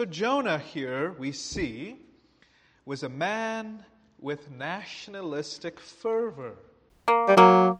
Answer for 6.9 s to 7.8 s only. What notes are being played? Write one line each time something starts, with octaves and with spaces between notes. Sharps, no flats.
A#3
G3
F#3 A#3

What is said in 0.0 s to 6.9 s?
Jonah here, we see, was a man with nationalistic fervor.